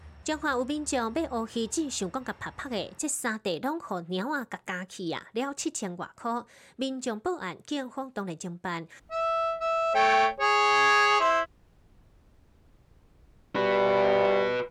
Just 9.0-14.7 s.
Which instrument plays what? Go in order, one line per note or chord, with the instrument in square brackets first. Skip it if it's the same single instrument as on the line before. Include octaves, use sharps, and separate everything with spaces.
[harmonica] E5
E5
A3 C#5 G5
G#4 C#5
E4 C5
[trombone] G3 [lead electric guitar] F#4 B4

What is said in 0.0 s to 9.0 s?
彰化有民众买乌鱼子，想讲甲拍拍的，这三地拢互猫啊甲加去啊，了七千外块。民众报案，警方当然侦办。